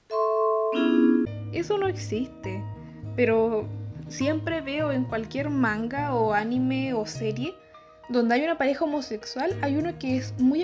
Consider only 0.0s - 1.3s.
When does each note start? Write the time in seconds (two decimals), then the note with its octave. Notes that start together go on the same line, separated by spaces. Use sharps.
0.10 A4 E5 C6 C#6
0.72 B3 C#4 D4 E4 F4 G#4